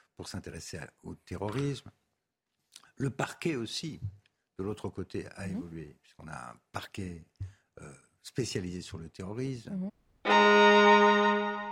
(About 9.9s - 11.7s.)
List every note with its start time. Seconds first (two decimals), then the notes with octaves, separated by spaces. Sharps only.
10.25 G#3 A#5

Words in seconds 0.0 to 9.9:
pour s'intéresser au terrorisme. Le parquet aussi de l'autre côté, a mhm. évolué, puisqu'on a un parquet euh, spécialisé sur le terrorisme, un mhm.